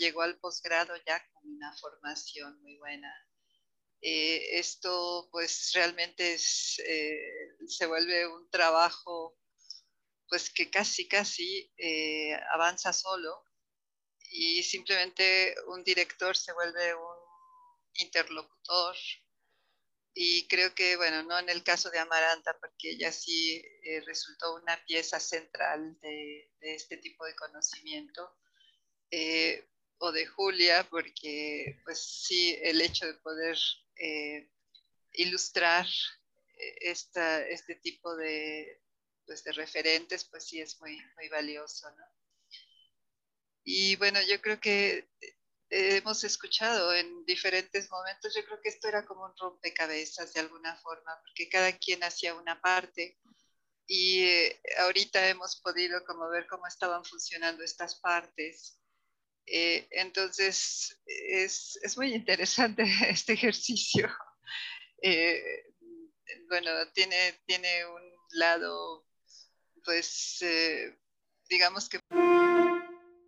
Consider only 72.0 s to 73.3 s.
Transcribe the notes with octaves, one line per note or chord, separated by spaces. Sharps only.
F4